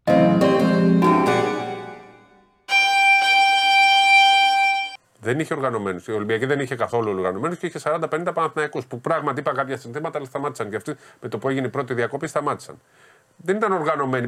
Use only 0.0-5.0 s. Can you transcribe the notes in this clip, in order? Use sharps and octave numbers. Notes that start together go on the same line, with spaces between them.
F#2 A2 C#3 E3 C4 D#5
C4 G4 A4 D5 C6
F3 G#3 C4 C5
E2 G2 E3 C#4 D#4 F#4 G4
A#2 G3 G4 G#4 D5 F#5
G5
G5